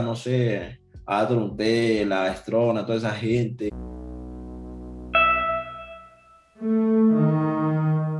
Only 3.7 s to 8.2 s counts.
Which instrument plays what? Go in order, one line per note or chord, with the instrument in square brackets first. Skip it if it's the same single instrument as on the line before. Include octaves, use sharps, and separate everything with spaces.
[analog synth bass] B1
[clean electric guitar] E5
[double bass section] A3
D#3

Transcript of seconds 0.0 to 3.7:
no sé, a Trontel, a Estrona, a toda esa gente